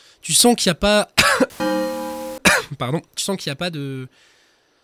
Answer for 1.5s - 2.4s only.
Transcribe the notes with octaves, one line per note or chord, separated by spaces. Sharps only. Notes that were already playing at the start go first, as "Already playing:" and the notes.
G3 A#3 D#4 C5 G#5 B5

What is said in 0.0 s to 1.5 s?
Tu sens qu'il n'y a pas.